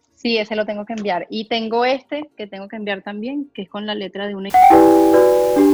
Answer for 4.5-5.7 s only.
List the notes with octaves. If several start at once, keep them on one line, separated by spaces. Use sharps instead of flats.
F#5
G5
E4 G4 B4 D5 G#5
F#4 B4 D5
D4 G4